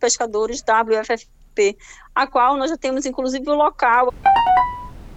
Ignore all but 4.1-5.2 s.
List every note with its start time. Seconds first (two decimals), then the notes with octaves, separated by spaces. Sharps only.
4.26 G5
4.36 A#5
4.46 F#5
4.57 B5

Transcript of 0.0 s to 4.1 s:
Pescadores, WFF, a qual nós já temos inclusive o local,